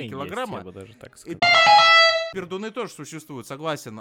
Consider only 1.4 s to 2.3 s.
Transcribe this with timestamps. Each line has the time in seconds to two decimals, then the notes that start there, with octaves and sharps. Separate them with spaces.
1.43 F5
1.55 E5
1.66 G#5
1.78 E5